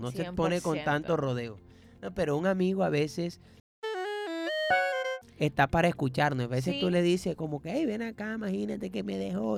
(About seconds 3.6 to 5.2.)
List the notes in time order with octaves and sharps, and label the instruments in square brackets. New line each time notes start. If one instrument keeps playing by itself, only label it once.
[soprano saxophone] A4
F#4
G#4
E4
D#5
[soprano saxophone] C#5 [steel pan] F#5
[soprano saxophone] C5
C5